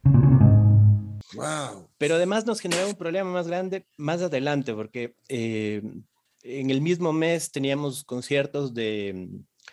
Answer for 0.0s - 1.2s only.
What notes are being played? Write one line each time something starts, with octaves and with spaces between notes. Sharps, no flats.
C#3
A#2
C#3
C3
G#2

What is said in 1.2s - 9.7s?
Wow. Pero además nos generaba un problema más grande más adelante, porque eh, en el mismo mes teníamos conciertos de mm,